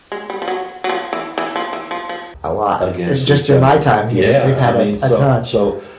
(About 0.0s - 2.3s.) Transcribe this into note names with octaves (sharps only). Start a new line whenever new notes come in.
G#3
G3
F3
F#3
F#3
F3
E3
E3
F3
E3
F3
F3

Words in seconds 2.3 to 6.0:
a lot. Against Just in my time here, Yeah, they've had I a- mean, a, so, ton. So